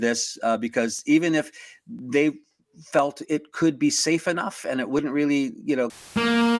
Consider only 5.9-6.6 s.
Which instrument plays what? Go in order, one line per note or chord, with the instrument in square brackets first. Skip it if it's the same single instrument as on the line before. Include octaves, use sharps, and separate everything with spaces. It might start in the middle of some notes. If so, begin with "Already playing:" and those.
[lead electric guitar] A#3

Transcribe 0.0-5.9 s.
this uh, because even if they felt it could be safe enough and it wouldn't really you know